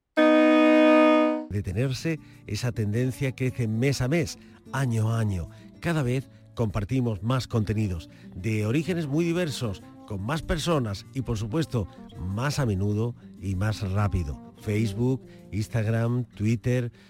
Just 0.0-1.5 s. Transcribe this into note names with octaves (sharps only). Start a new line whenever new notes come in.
B3 D#4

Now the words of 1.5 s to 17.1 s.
detenerse, esa tendencia crece mes a mes, año a año. Cada vez compartimos más contenidos, de orígenes muy diversos, con más personas y por supuesto más a menudo y más rápido. Facebook, Instagram, Twitter,